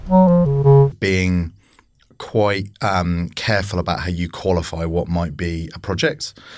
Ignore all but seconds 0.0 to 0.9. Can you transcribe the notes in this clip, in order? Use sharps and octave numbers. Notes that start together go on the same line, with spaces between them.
F#3
F3
C#3
C#3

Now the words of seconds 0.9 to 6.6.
being quite um, careful about how you qualify what might be a project